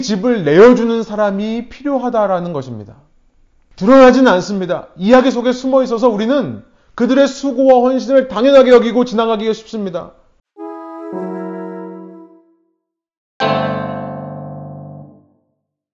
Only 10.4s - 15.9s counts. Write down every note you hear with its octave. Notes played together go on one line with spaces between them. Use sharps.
E4 G#4
F#3 A#4
G1 A3 C4 G5